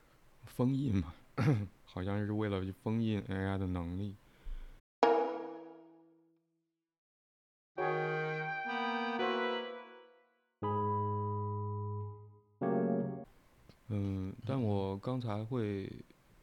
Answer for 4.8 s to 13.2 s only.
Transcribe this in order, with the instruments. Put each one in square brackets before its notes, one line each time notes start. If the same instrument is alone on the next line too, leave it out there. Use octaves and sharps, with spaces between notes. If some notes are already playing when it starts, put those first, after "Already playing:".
[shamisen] E3 A#4
[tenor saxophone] D#3 [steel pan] F#4 G#4 C#5 [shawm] G5
[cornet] A#3 [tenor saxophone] B3
[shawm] E4 [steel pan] F#4 C5 [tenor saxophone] B4
[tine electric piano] G#2 G#4 B5
C#3 F#3 A3 A#3 G4 C#5